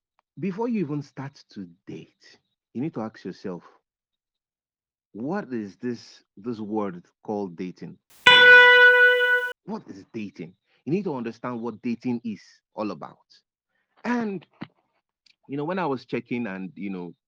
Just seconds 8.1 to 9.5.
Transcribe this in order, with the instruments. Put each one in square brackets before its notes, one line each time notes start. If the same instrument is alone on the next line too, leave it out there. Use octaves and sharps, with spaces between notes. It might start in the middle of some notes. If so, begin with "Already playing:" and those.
[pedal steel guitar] B4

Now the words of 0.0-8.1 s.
before you even start to date, you need to ask yourself, what is this this word called dating?